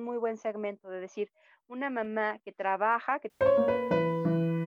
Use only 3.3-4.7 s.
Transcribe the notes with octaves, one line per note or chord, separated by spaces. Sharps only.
C5
C#5
A#3
B4
E3 B4
E3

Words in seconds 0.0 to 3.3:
muy buen segmento de decir, una mamá que trabaja, que